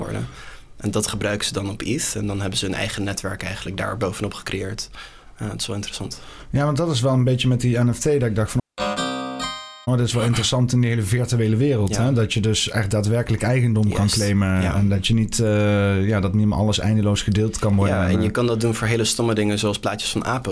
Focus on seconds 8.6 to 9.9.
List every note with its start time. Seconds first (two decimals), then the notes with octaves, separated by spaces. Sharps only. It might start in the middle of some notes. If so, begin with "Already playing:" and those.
8.78 G#2 G3 G#3
8.97 C2 G4 G5 D#6
9.40 D#5 G5 C6